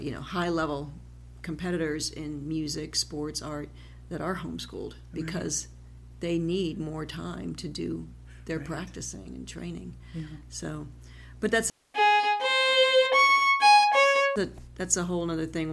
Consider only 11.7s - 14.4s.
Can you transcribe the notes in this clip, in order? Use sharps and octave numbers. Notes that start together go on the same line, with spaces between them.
G#4
C5
C#6
G#5
C#5